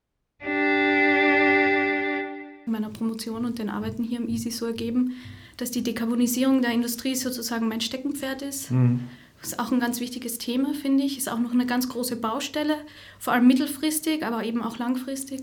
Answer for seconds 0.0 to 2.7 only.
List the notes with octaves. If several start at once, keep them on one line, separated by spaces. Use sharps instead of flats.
D4 G4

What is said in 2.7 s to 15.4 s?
meiner Promotion und den Arbeiten hier am EASY so ergeben, dass die Dekarbonisierung der Industrie sozusagen mein Steckenpferd ist. Mhm. Das ist auch ein ganz wichtiges Thema, finde ich. Ist auch noch eine ganz große Baustelle, vor allem mittelfristig, aber eben auch langfristig.